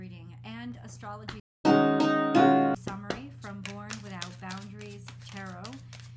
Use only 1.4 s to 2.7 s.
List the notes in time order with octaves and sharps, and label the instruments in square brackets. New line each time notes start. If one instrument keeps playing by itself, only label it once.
[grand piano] D#3 G#3 C#4 F#4 [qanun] D#4
[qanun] D#4
[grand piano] D#3 G#3 C#4 F#4 [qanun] F4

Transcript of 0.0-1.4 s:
reading and astrology